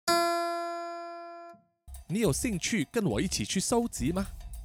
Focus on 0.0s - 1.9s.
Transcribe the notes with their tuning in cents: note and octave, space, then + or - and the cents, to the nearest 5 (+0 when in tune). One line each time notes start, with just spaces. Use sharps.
F4 -40